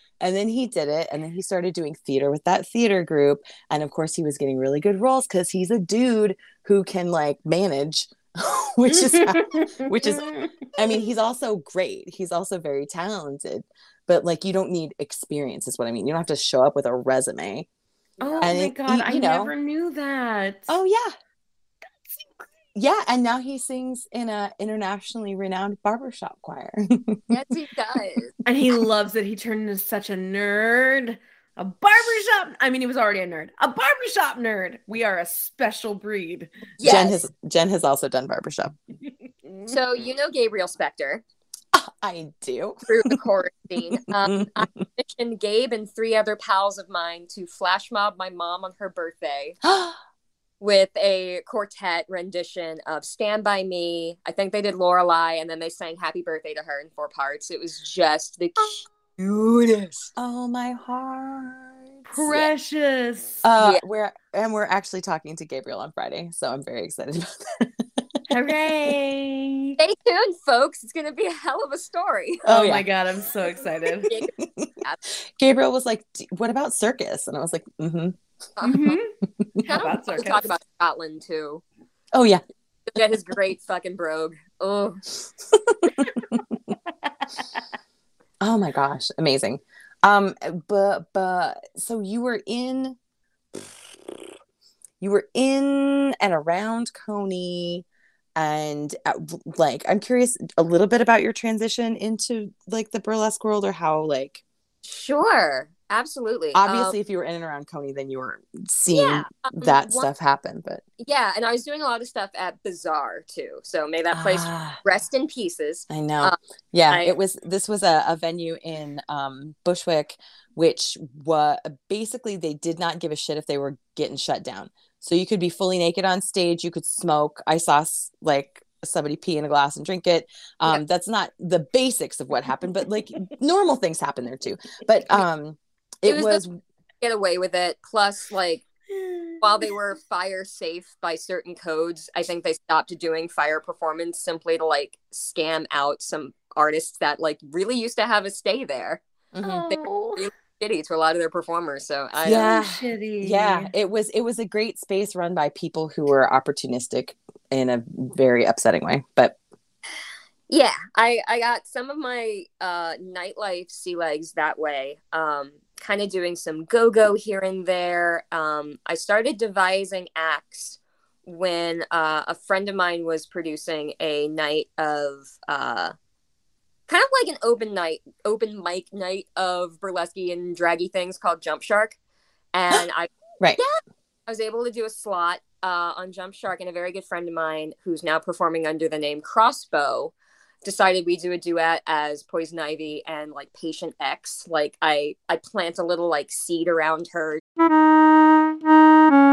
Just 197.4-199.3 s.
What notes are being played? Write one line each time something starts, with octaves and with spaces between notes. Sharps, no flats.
E4
D#4
D#4
C#4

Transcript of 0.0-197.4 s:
And then he did it. And then he started doing theater with that theater group. And of course, he was getting really good roles because he's a dude who can like manage, which is, which is- I mean, he's also great. He's also very talented, but like you don't need experience, is what I mean. You don't have to show up with a resume. Oh And my it- god, you I know- never knew that. Oh, yeah. Yeah, and now he sings in a internationally renowned barbershop choir. yes, he does. and he loves it. He turned into such a nerd. A barbershop. I mean, he was already a nerd. A barbershop nerd. We are a special breed. Yes. Jen has Jen has also done barbershop. so you know Gabriel Spector I do. through the quarantine. scene. Um, I commissioned Gabe and three other pals of mine to flash mob my mom on her birthday with a quartet rendition of Stand By Me. I think they did Lorelei and then they sang Happy Birthday to her in four parts. It was just the cutest. oh my heart. Precious. Uh, Yeah. we're and we're actually talking to Gabriel on Friday, so I'm very excited about that. Hooray. Stay tuned, folks. It's going to be a hell of a story. Oh, Oh, yeah. my god, I'm so excited. Gabriel was like, "What about circus?" And I was like, mm-hmm. Mhm. How about circus? talk about Scotland too. "Oh yeah, Get his great fucking brogue. Oh, oh my gosh, amazing." Um, but but so you were in, you were in and around Coney, and uh, like I'm curious a little bit about your transition into like the burlesque world, or how like sure, absolutely. obviously Um, if you were in and around Coney, then you were seeing yeah, um, that one- stuff happen. But Yeah, and I was doing a lot of stuff at Bizarre too. So may that place Ah, rest in pieces. I know. Uh, yeah, I- it was. This was a, a venue in um, Bushwick, which was basically they did not give a shit if they were getting shut down. So you could be fully naked on stage. You could smoke. I saw like somebody pee in a glass and drink it. Um, Yeah. That's not the basics of what happened, but like normal things happen there too. But um, It it, was was, Get away with it. Plus, like while they were fire safe by certain codes, I think they stopped doing fire performance simply to like scam out some artists that like really used to have a stay there. Mhm. Oh, Shitty to a lot of their performers. So I Yeah. shitty. yeah, it was it was a great space run by people who were opportunistic in a very upsetting way. But yeah i i got some of my uh nightlife sea legs that way um kind of doing some go-go here and there um i started devising acts when uh, a friend of mine was producing a night of uh kind of like an open night open mic night of burlesque and draggy things called jump shark and i right. yeah, I was able to do a slot uh, on Jump Shark, and a very good friend of mine who's now performing under the name Crossbow decided we do a duet as Poison Ivy and like Patient X. Like I, I plant a little like seed around her.